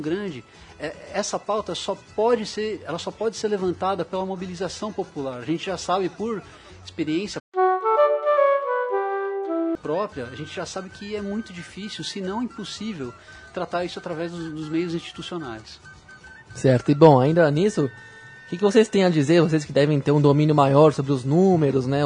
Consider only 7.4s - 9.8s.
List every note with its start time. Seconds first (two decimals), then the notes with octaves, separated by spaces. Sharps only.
7.56 F#4
7.84 A4
7.97 D5
8.25 D5
8.37 C#5
8.65 B4
8.92 G4
9.47 E4